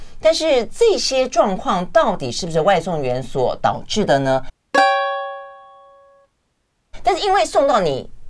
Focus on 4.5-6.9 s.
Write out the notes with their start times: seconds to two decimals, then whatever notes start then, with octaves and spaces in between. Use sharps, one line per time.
4.74 C#5 G5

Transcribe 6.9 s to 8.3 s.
但是因为送到你